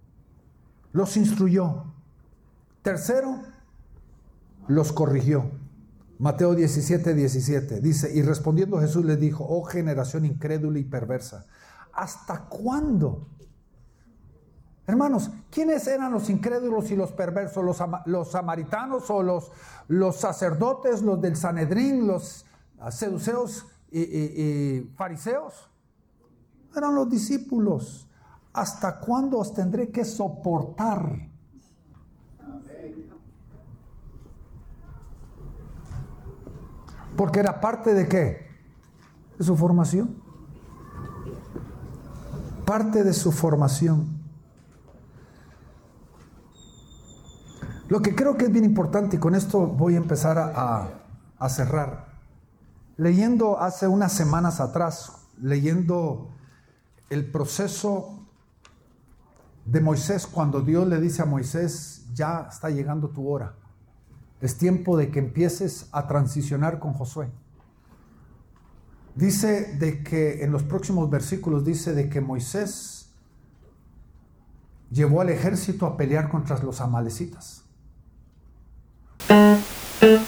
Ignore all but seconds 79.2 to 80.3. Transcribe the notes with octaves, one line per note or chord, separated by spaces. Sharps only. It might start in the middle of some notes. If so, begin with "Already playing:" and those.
G#3
A3